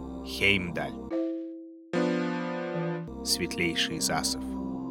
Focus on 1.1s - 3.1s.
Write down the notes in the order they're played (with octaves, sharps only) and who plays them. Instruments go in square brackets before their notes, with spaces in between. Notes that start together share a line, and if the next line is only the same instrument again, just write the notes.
[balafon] E4 C5 E5
[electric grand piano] F3 B3 D4
[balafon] E3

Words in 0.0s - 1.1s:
Хеймдаль,